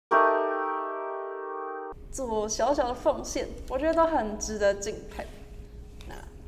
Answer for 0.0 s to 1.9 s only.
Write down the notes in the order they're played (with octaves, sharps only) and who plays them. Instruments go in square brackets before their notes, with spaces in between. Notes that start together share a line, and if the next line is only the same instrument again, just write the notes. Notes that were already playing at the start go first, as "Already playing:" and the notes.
[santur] A3 D#4 G4 A#4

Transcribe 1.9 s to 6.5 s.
做小小的奉献，我觉得都很值得敬佩。那